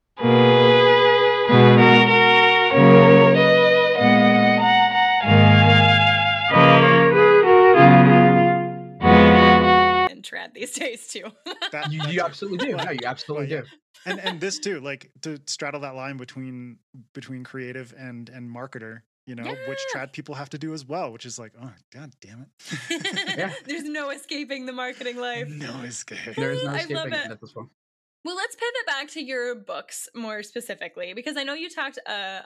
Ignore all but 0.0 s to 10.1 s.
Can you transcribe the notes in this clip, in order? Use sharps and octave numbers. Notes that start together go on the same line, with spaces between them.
B2 A#3 G#4 B4
B2 G#3 B3 G#4 B4
F#4 A#4
F#4 A#4
C#3 F#3 A#3 A#4 C#5
B4 D#5
A#2 G#3 B3 D#5 F#5
F#5 A#5
F#5 A#5
G#2 D#3 A#3 F5 G#5
C#3 F3 A#3 B4 D#5
A#4 C#5
G#4 B4
F#4 A#4
C#3 F#3 B3 F4 G#4
F4
F2 F3 G#3 B3 F#4
F#4
F#4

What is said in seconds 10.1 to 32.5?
in trad these days too. that, you, you absolutely do. Well, No, you absolutely well, do. and and this too, like to straddle that line between between creative and and marketer, you know, which Yeah. trad people have to do as well, which is like, oh god damn it. Yeah. There's no escaping the marketing life. no escape. There is no I love escaping it. it this one. Well, let's pivot back to your books more specifically, because I know you talked uh,